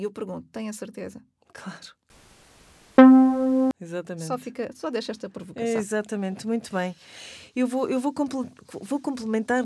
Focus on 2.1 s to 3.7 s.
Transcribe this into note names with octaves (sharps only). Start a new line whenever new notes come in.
C4